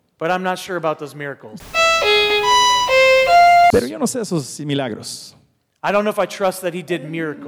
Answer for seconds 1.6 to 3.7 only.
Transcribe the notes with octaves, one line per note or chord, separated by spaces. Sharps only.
E5
G#4
B5
C5
F5